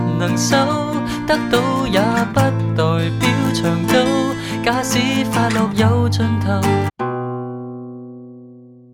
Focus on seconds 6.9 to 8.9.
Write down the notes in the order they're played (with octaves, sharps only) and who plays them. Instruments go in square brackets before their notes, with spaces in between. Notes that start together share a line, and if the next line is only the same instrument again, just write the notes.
[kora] B2 C4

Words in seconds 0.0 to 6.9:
能收，得到也不代表长久。假使快乐有尽头，